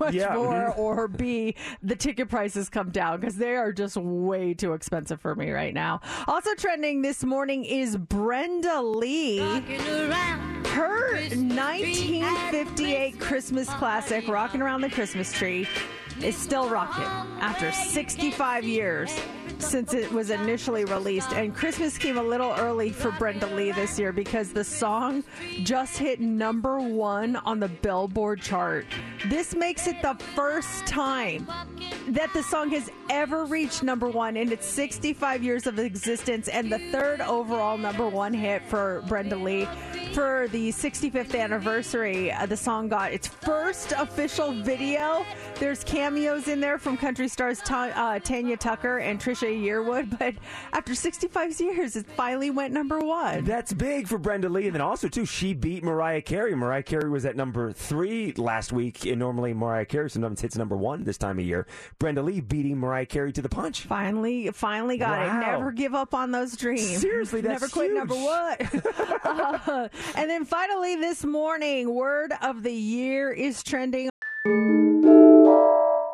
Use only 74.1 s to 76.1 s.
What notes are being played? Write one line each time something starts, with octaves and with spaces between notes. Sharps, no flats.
A6
A3 G#4 C#7
D#4
D#4 F#4 G4 A4 E5
D5 E5 F5 G#5 A#5 B5